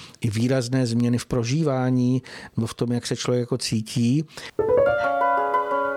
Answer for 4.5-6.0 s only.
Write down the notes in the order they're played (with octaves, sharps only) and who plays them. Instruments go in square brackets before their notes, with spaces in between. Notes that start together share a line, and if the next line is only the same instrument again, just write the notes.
[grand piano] A4
B4
C#5
[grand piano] D5 [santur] F5
[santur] C#4
B4
G#4
B4
C#4